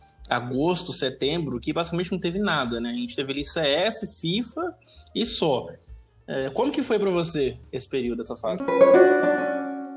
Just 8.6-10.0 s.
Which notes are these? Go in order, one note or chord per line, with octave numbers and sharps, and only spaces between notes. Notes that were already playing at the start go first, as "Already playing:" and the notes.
Already playing: C#4
B4
C#5
D4 F#4 D5
D4 D5
C#4